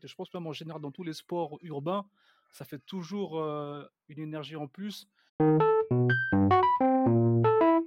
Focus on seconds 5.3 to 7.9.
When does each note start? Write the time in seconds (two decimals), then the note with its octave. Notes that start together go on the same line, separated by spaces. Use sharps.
5.40 D#3
5.60 A4
5.91 B2
6.10 G6
6.33 G2
6.51 F#4
6.63 B5
6.81 C4
7.06 A#2
7.44 A4
7.61 E4